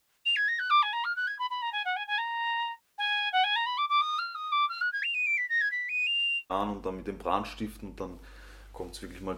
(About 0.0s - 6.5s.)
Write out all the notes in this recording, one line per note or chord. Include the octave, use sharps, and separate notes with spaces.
F7
G#6
A#6
F#6
D6
G#5
A#5
F6
F#6
G#6
B5
B5
A#5
G#5
F#5
G#5
G#5
A#5
G#5
F#5
G#5
A#5
B5
D6
D6
D#6
F6
D#6
D6
F6
F#6
G#6
F7
D#7
D7
B6
A#6
G#6
B6
D#7
F7